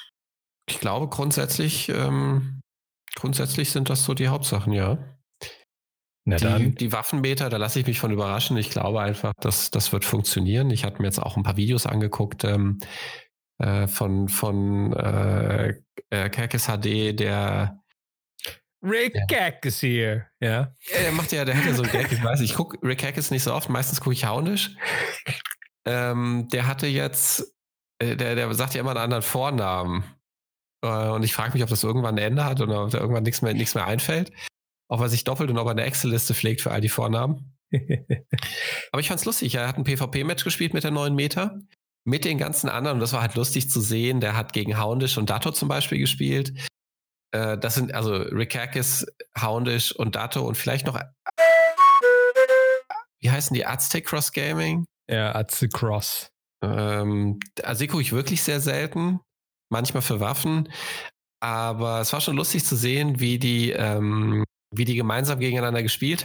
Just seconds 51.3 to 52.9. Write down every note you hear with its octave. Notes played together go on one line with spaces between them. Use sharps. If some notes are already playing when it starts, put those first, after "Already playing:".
E5
C#6
B4
C5
C5